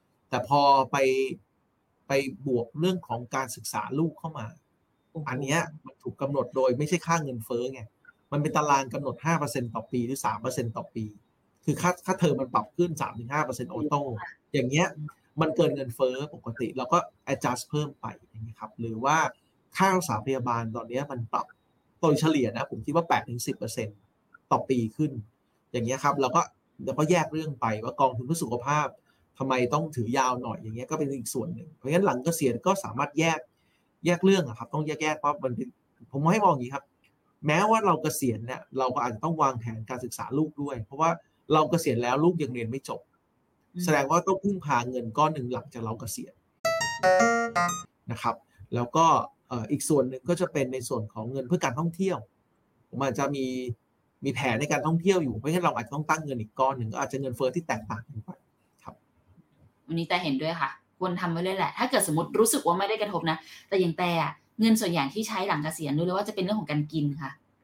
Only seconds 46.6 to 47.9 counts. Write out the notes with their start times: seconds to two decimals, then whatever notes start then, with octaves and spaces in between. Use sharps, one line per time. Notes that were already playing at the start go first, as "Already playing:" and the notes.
46.65 E5
46.81 A#5
47.03 F#3
47.20 A#3
47.56 F3
47.69 D#6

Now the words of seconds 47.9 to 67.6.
นะครับแล้วก็เอ่ออีกส่วนหนึ่งก็จะเป็นในส่วนของเงินเพื่อการท่องเที่ยวผมอาจจะมีมีแผนในการท่องเที่ยวอยู่เพราะฉะนั้นเราอาจจะต้องตั้งเงินอีกก้อนหนึ่งก็อาจจะเงินเฟ้อที่แตกต่างกันไปวันนี้แต่เห็นด้วยค่ะควรทำไว้เลยแหละ ถ้าเกิดสมมติรู้สึกว่าไม่ได้กระทบนะแต่อย่างแต่เงินส่วนใหญ่ที่ใช้หลังเกษียณรู้เลยว่าจะเป็นเรื่องของการกินค่ะ